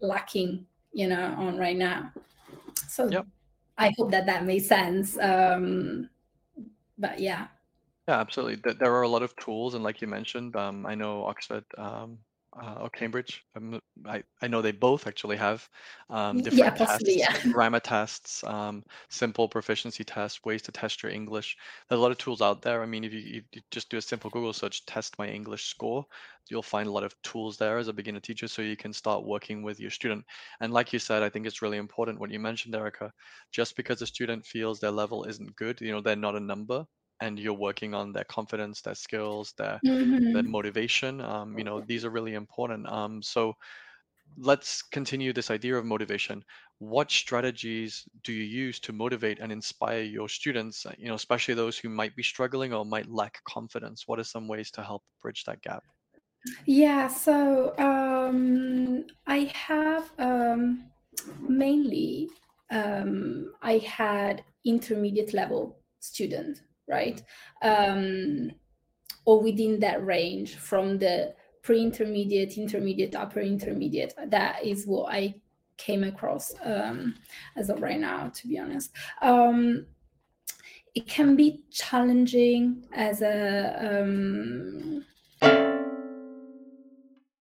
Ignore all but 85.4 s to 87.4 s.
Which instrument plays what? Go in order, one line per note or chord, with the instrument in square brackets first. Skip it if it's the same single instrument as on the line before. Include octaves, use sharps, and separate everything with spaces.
[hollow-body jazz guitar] C4 C#4 A4 D5 E5 F5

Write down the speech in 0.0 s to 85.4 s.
lacking you know on right now so yep. i hope that that makes sense um but yeah yeah absolutely there are a lot of tools and like you mentioned um, i know oxford um, uh, or Cambridge. Um, I, I know they both actually have um, different yeah, possibly, tests, yeah. grammar tests, um, simple proficiency tests, ways to test your English. There's a lot of tools out there. I mean, if you, you just do a simple Google search, test my English score, you'll find a lot of tools there as a beginner teacher so you can start working with your student. And like you said, I think it's really important what you mentioned, Erica. Just because a student feels their level isn't good, you know, they're not a number and you're working on their confidence, their skills, their mm-hmm. their motivation. Um, you know, these are really important. Um, so let's continue this idea of motivation. What strategies do you use to motivate and inspire your students? You know, especially those who might be struggling or might lack confidence. What are some ways to help bridge that gap? Yeah, so um, I have um, mainly um, I had intermediate level students right? Um, or within that range from the pre-intermediate, intermediate, upper intermediate. That is what I came across um, as of right now, to be honest. Um, it can be challenging as a um,